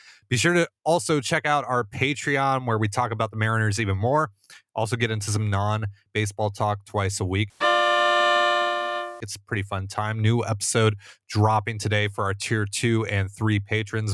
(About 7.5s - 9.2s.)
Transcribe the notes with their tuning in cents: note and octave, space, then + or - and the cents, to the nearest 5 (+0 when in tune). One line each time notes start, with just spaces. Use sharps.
F4 +10 D5 +20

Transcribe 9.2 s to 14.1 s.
It's a pretty fun time. New episode dropping today for our tier two and three patrons.